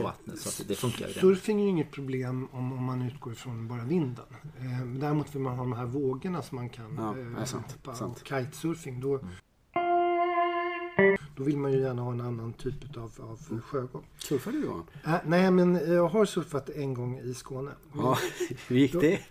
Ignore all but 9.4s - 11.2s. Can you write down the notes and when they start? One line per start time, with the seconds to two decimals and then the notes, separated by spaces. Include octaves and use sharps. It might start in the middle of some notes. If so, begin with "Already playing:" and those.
9.76 F4
10.99 G3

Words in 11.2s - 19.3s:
då vill man ju gärna ha en annan typ av, av sjögång. Surfar du Johan? Äh, nej, men jag har surfat en gång i Skåne. Ja, hur gick det?